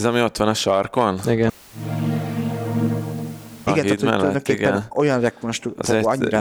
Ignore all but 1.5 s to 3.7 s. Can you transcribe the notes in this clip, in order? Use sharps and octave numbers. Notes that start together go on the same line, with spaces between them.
A2 D#3 A#3